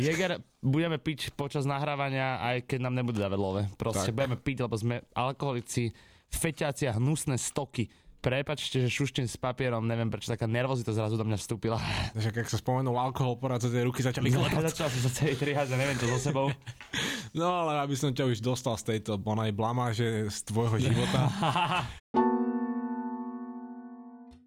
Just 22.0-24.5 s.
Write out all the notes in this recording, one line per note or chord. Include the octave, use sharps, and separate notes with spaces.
A#3 B3 F#4 A5